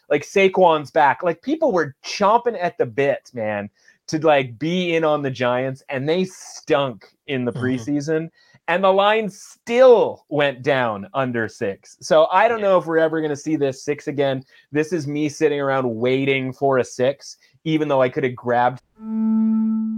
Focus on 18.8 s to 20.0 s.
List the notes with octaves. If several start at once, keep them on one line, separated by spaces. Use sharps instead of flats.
A3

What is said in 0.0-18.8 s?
Like Saquon's back. Like people were chomping at the bit, man to like be in on the Giants, and they stunk in the mm-hmm. preseason. And the line still went down under six. So I don't yeah. know if we're ever going to see this six again. This is me sitting around waiting for a six, even though I could have grabbed